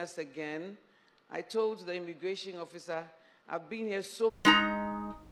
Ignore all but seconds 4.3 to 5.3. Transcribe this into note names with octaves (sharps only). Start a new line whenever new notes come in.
G#3 D#4 A#5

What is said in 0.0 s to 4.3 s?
us again. I told the immigration officer, I've been here so